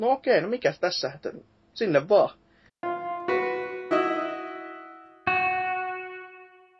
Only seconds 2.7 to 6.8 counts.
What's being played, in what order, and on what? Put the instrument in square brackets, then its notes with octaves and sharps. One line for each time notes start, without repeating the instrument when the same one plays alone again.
[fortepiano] F4
F#4 B4
E4 F#4 D#5 E5
[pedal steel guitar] F#4